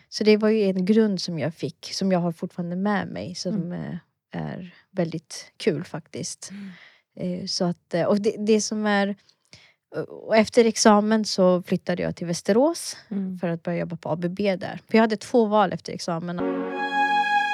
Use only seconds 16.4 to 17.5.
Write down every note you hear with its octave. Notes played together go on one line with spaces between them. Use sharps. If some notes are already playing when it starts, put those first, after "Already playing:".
Already playing: F#3 A#3 C#4
G#5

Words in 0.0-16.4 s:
Så det var ju en grund som jag fick, som jag har fortfarande med mig, som Mm. är väldigt kul faktiskt. Eh, Så att, och det, det som är... Och efter examen så flyttade jag till Västerås Mm. för att börja jobba på ABB där. För jag hade två val efter examen.